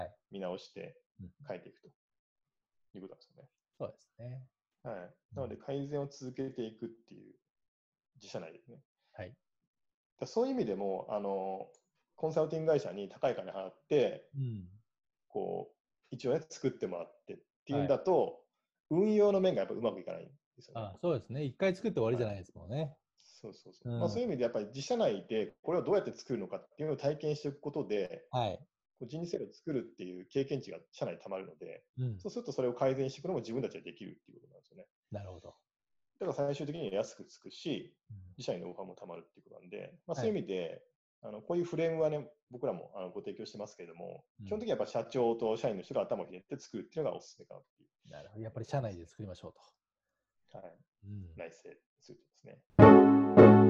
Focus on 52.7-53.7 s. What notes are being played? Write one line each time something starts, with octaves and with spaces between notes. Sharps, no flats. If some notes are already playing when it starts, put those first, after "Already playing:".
A2 G#3 C#4 F#4 A4
A2 G#3 C#4 F#4 A4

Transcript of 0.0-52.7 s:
見直して変えていくということなんですよね。そうですね。はい。なので、改善を続けていくっていう自社内ですね。はい。だそういう意味でも、あの、コンサルティング会社に高い金払って、うん、こう、一応ね、作ってもらってっていうんだと、はい、運用の面がやっぱうまくいかないんですよね。あそうですね。一回作って終わりじゃないですもんね。はい、そうそうそう。うん、まあ、そういう意味で、やっぱり自社内でこれをどうやって作るのかっていうのを体験していくことで、はい、人事制度を作るっていう経験値が社内にたまるので、うん、そうするとそれを改善していくのも自分たちでできるっていうことなんですよね。なるほど。だから最終的には安くつくし、自社にノウハウもたまるっていうことなんで、まあ、そういう意味で、はい、あのこういうフレームはね、僕らもあのご提供してますけれども、うん、基本的にはやっぱ社長と社員の人が頭をひねって作るっていうのがおすすめかなっていう。なるほど。やっぱり社内で作りましょうと。はい。うん、内製するとですね。